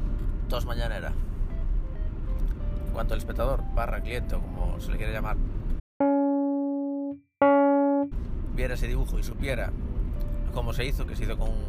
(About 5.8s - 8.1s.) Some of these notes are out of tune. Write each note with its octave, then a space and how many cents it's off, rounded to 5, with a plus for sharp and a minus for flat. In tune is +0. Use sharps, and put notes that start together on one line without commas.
C#4 +20
C#4 +25